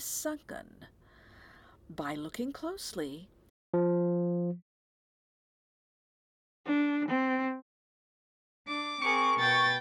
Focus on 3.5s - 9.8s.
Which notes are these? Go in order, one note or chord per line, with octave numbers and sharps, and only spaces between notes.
F3
D4
C4
D4 D6
C4 G#4 A#4 C#6
B2 B3 G5 A6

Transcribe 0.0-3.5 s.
sunken. By looking closely,